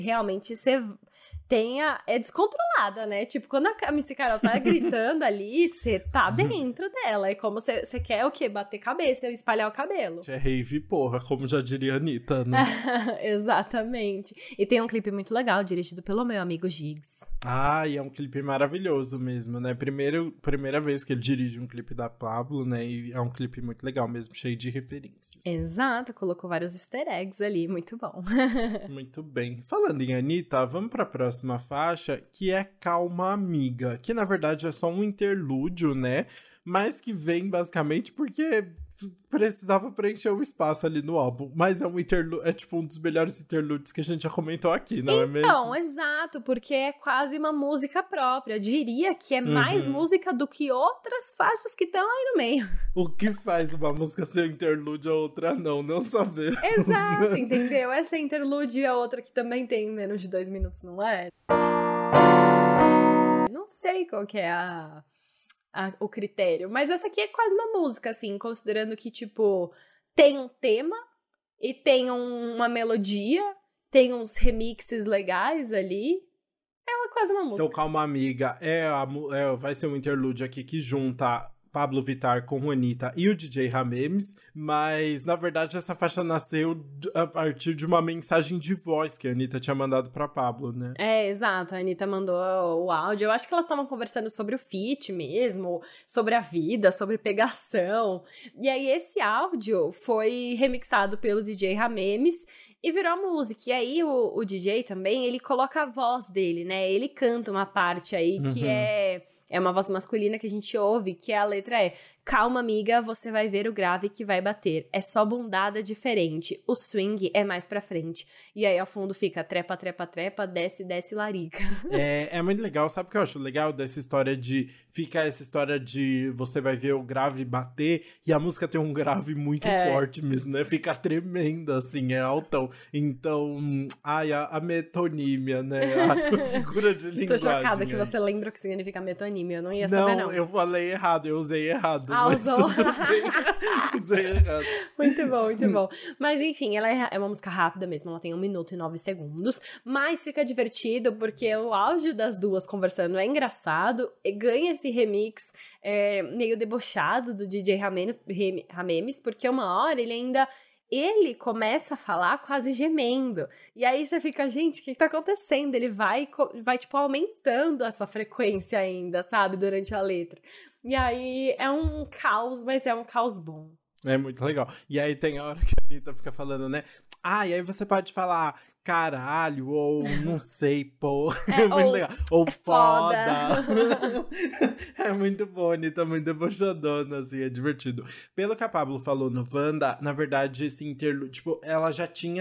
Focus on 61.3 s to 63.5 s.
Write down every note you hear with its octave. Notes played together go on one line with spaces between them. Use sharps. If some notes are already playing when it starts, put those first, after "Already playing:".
F3 A#3 D4
D3 F#3 B3 D4 F4
F#3 B3 D#4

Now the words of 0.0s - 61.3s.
E realmente você tenha é descontrolada, né? Tipo, quando a Missy Carol tá gritando ali, você tá dentro dela. É como você quer o quê? Bater cabeça, espalhar o cabelo. É rave, porra, como já diria a Anitta, né? Exatamente. E tem um clipe muito legal, dirigido pelo meu amigo Giggs. Ah, e é um clipe maravilhoso mesmo, né? Primeiro, primeira vez que ele dirige um clipe da Pablo, né? E é um clipe muito legal mesmo, cheio de referências. Exato, colocou vários easter eggs ali, muito bom. muito bem. Falando em Anitta, vamos pra próxima próxima faixa, que é Calma Amiga, que na verdade é só um interlúdio, né? Mas que vem basicamente porque precisava preencher o espaço ali no álbum. Mas é um interlúdio, é tipo um dos melhores interlúdios que a gente já comentou aqui, não então, é mesmo? Então, exato, porque é quase uma música própria. Eu diria que é mais uhum. música do que outras faixas que estão aí no meio. O que faz uma música ser interlúdio a outra não, não saber. Exato, entendeu? Essa é interlúdio e a outra que também tem menos de dois minutos, não é?